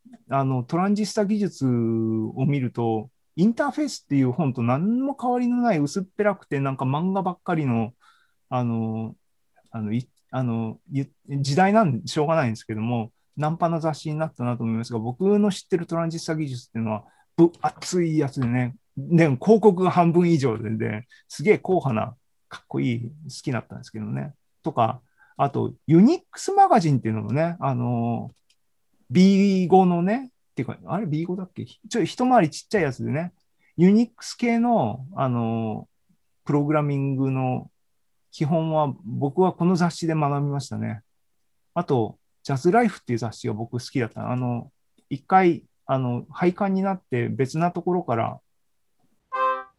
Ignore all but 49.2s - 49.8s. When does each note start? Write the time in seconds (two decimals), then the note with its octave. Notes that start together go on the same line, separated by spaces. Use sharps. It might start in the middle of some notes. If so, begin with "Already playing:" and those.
49.33 C4 G4 C5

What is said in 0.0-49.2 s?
あの、トランジスタ技術を見ると、インターフェースっていう本と何も変わりのない薄っぺらくて、なんか漫画ばっかりの、あの、あのあの、時代なんでしょうがないんですけども、ナンパな雑誌になったなと思いますが、僕の知ってるトランジスタ技術っていうのは、ぶ熱いやつでね、で広告が半分以上で、ね、すげえ硬派な、かっこいい、好きだったんですけどね。とか、あと、ユニックスマガジンっていうのもね、あの、B5 のね、っていうか、あれ B5 だっけ？ちょっと一回りちっちゃいやつでね、ユニックス系の、あの、プログラミングの基本は僕はこの雑誌で学びましたね。あと、ジャズライフっていう雑誌が僕好きだった。あの、一回、あの、廃刊になって別なところから